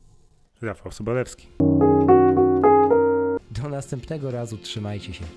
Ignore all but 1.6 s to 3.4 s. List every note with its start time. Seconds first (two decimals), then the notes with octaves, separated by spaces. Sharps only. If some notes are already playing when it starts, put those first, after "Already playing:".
Already playing: F#2 D#3
1.81 G#4
2.08 F#4
2.37 F#4
2.63 G#4
2.90 A#4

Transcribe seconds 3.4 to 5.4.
do następnego razu trzymajcie się.